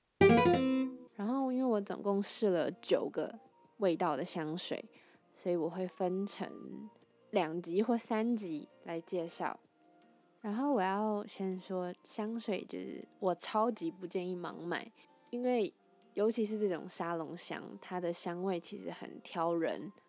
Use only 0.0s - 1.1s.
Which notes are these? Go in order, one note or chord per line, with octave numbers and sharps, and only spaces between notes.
G4
A#3
B4
F4
C4